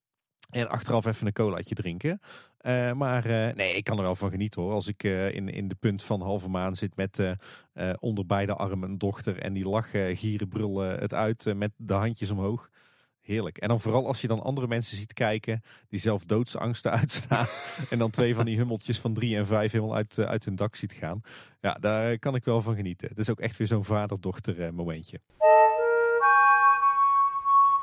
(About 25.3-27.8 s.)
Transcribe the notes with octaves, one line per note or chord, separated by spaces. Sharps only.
A4 D#5 A5
A#4
G#5 C#6 G6
C#6
C#6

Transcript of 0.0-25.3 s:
En achteraf even een colaatje drinken. Uh, maar uh, nee, ik kan er wel van genieten hoor. Als ik uh, in, in de punt van halve maan zit met onder beide armen een dochter. En die lachen, gieren, brullen het uit met de handjes omhoog. Heerlijk. En dan vooral als je dan andere mensen ziet kijken. Die zelf doodsangsten uitstaan. en dan twee van die hummeltjes van drie en vijf helemaal uit, uit hun dak ziet gaan. Ja, daar kan ik wel van genieten. Het is ook echt weer zo'n vader-dochter momentje.